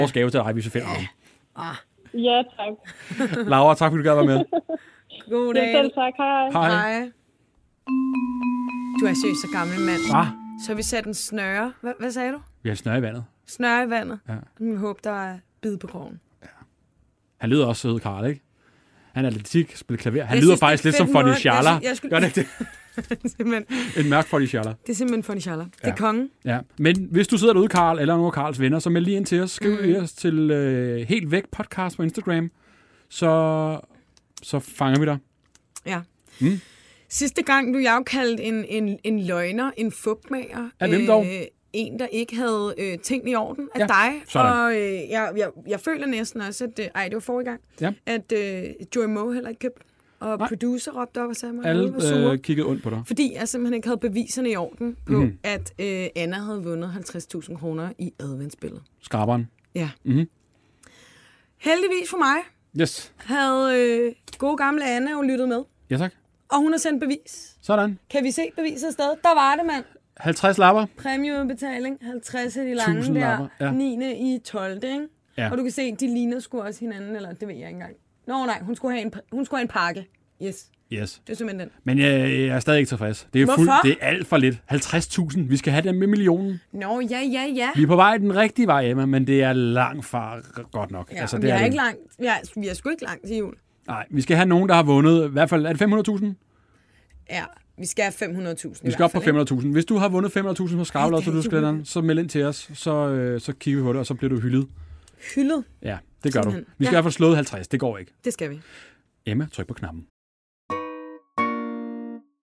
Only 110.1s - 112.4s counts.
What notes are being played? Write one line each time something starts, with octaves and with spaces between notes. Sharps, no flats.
D#4 B4 C#6
A#3 D4 F4 C#6